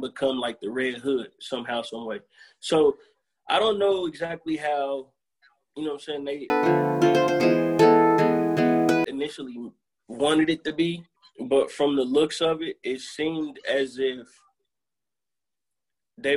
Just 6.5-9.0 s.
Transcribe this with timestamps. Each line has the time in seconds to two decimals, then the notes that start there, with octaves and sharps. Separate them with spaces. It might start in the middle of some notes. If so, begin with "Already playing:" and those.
Already playing: B3 D4 A4 B4
6.63 D3 F3 A3
7.02 D3 F3 A3 F4
7.15 C5
7.28 C5
7.40 E3 G#3 B3 C5
7.79 E3 G#3 B3 A4
8.18 E3 G#3 B3
8.57 E3 G#3 B3
8.89 B4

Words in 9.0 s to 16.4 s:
initially wanted it to be, but from the looks of it, it seemed as if they